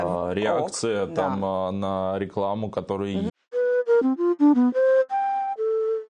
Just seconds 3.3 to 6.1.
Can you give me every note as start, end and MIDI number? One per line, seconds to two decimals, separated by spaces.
3.53 3.80 71
3.87 4.02 70
4.02 4.13 60
4.17 4.32 65
4.40 4.52 62
4.55 4.72 59
4.74 5.01 72
5.10 5.52 79
5.57 5.95 69